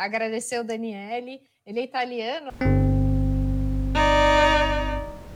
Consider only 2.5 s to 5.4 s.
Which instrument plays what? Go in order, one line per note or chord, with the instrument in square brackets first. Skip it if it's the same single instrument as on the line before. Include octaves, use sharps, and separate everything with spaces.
[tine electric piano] G1 C4
[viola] D#4 D5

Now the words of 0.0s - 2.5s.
agradecer o Daniele. Ele é italiano,